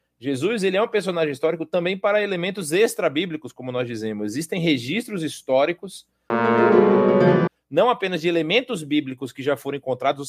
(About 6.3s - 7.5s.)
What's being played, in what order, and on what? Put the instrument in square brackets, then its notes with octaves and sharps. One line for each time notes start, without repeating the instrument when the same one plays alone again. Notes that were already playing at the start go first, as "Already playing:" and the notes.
Already playing: [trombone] A#2 [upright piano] A3
[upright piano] A3
G#3
[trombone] B2 [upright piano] G3
[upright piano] F#3
F#3
F3
E3